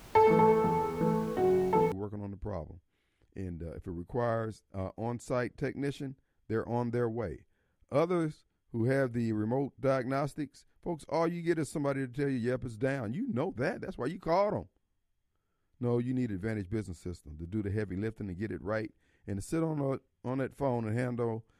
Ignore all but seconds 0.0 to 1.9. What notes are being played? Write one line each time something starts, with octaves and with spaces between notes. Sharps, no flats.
A4
E3 A3
A4
E2
E3 A3
F#1 F#4
E3 B3 A4